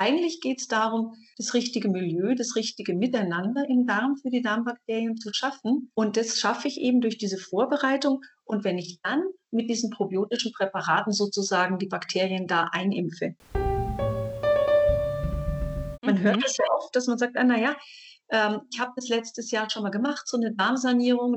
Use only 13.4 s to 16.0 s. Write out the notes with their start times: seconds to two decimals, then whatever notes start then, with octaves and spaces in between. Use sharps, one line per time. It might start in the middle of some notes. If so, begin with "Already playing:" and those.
13.55 C3 G4
13.65 B2
13.77 A2
13.88 G#2
13.99 A2 C#5
14.43 D5
14.56 C#5
14.68 D5
14.88 C#3
15.23 D#3
15.32 D3
15.47 D3
15.61 C#3
15.76 C#3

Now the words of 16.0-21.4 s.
Man mhm. hört das ja oft, dass man sagt, ah, na ja, ähm, ich habe das letztes Jahr schon mal gemacht, so eine Darmsanierung.